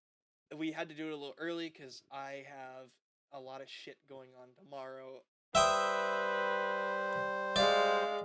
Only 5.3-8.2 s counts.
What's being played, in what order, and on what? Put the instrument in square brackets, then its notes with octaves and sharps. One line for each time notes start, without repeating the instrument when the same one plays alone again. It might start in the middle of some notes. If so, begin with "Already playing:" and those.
[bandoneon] G3 C5 [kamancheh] B4 [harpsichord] E5 G5 D#6
[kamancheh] G#3 F5 [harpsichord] D5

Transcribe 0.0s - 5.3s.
we had to do it a little early because I have a lot of shit going on tomorrow.